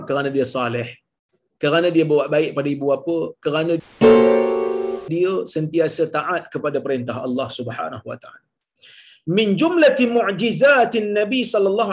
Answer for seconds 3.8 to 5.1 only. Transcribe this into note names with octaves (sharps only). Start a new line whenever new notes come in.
A#3 F#4 G4 A4 C5 C#5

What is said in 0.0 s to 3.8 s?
Kerana dia saleh. Kerana dia buat baik pada ibu bapa, kerana